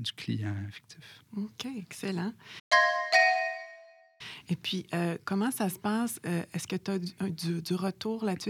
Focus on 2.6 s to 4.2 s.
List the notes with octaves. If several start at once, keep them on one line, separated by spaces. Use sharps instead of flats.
D#5 F5 C6 G#6 A#6
E5 F#5 A#6 D#7